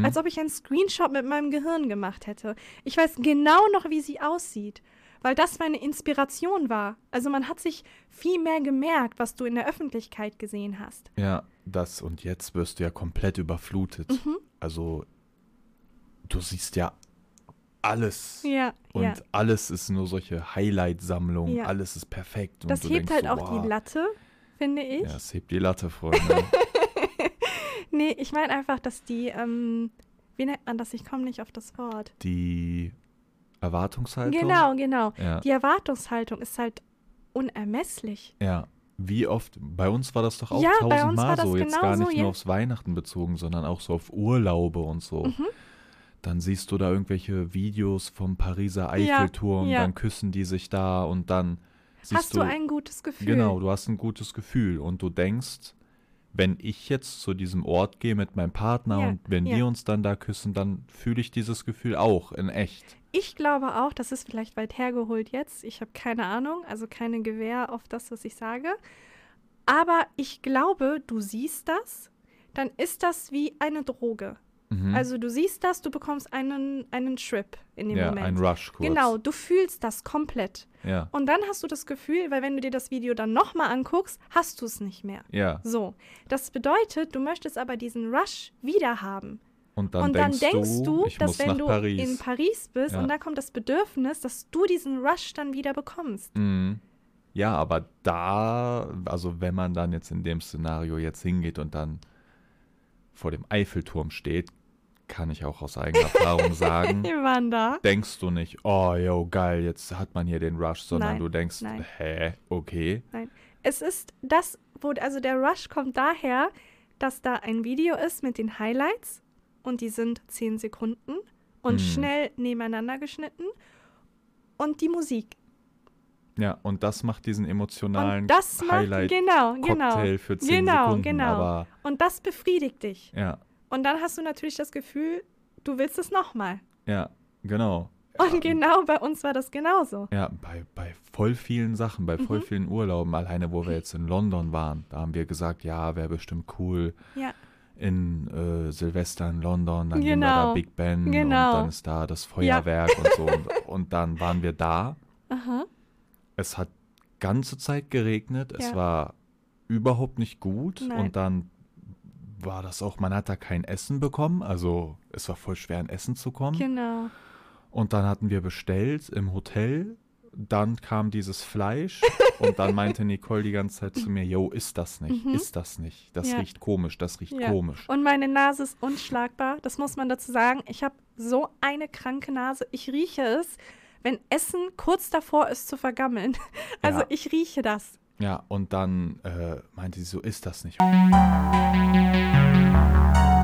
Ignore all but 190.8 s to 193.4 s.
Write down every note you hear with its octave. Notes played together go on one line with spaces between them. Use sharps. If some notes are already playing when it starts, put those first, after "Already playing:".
Already playing: F#3 F#5 A#5
F#3
D2 G5 B5
D2
F#3 G5 B5
F#3
F#3
F#3
C#3
F#3
D2
D2
D2 F#5 A#5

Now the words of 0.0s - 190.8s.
als ob ich einen Screenshot mit meinem Gehirn gemacht hätte. Ich weiß genau noch, wie sie aussieht, weil das meine Inspiration war. Also man hat sich viel mehr gemerkt, was du in der Öffentlichkeit gesehen hast. Ja, das und jetzt wirst du ja komplett überflutet. Mhm. Also, du siehst ja alles. Ja, Und ja. alles ist nur solche Highlight-Sammlungen. Ja. Alles ist perfekt. Das hebt denkst halt so, auch wow. die Latte, finde ich. Ja, es hebt die Latte, Freunde. Nee, ich meine einfach, dass die, ähm, wie nennt man das? Ich komme nicht auf das Wort. die Erwartungshaltung. Genau, genau. Ja. Die Erwartungshaltung ist halt unermesslich. Ja. Wie oft, bei uns war das doch auch Ja, tausendmal das so, jetzt genau gar so, nicht ja. nur aufs Weihnachten bezogen, sondern auch so auf Urlaube und so. Mhm. Dann siehst du da irgendwelche Videos vom Pariser Eiffelturm, ja. dann küssen die sich da und dann siehst Hast du ein gutes Gefühl? Genau, du hast ein gutes Gefühl und du denkst, wenn ich jetzt zu diesem Ort gehe mit meinem Partner Ja, und wenn ja. wir uns dann da küssen, dann fühle ich dieses Gefühl auch in echt. Ich glaube auch, das ist vielleicht weit hergeholt jetzt. Ich habe keine Ahnung, also keine Gewähr auf das, was ich sage. Aber ich glaube, du siehst das, dann ist das wie eine Droge. Mhm. Also du siehst das, du bekommst einen, einen Trip in dem ja, Moment. ein Rush kurz. Genau, du fühlst das komplett. Ja, Und dann hast du das Gefühl, weil wenn du dir das Video dann nochmal anguckst, hast du es nicht mehr. ja. So, das bedeutet, du möchtest aber diesen Rush wieder haben. Und dann, und dann denkst, denkst du, ich dass muss wenn nach du Paris. in Paris bist Ja. und da kommt das Bedürfnis, dass du diesen Rush dann wieder bekommst. Mhm. Ja, aber da, also wenn man dann jetzt in dem Szenario jetzt hingeht und dann vor dem Eiffelturm steht, kann ich auch aus eigener Erfahrung sagen, Wir waren da. denkst du nicht, oh, yo, geil, jetzt hat man hier den Rush, sondern Nein, du denkst, nein. hä, okay. Es ist das, wo, also der Rush kommt daher, dass da ein Video ist mit den Highlights und die sind 10 Sekunden und Hm. schnell nebeneinander geschnitten und die Musik. Ja, und das macht diesen emotionalen Und das macht, Highlight genau, genau. Cocktail für 10 genau, Sekunden, genau. aber Und das befriedigt dich. ja, Und dann hast du natürlich das Gefühl, du willst es nochmal. ja, genau. Und genau bei uns war das genauso. Ja, bei, bei voll vielen Sachen, bei Mhm. voll vielen Urlauben, alleine wo wir jetzt in London waren, da haben wir gesagt, ja, wäre bestimmt cool Ja, in äh, Silvester in London, dann gehen wir Genau. da Big Ben und Genau. dann ist da das Feuerwerk und so. Und, und dann waren wir da. aha. Es hat ganze Zeit geregnet, es Ja. war überhaupt nicht gut Nein. und dann war das auch, man hat da kein Essen bekommen, also es war voll schwer, ein Essen zu kommen. Genau. Und dann hatten wir bestellt im Hotel. Dann kam dieses Fleisch und dann meinte Nicole die ganze Zeit zu mir, yo, ist das nicht, ist das nicht, das Mhm. Ja. riecht komisch, das riecht Ja. komisch. Und meine Nase ist unschlagbar. Das muss man dazu sagen. Ich habe so eine kranke Nase. Ich rieche es, wenn Essen kurz davor ist zu vergammeln. Also Ja. ich rieche das. Ja, und dann äh, meinte sie so, ist das nicht?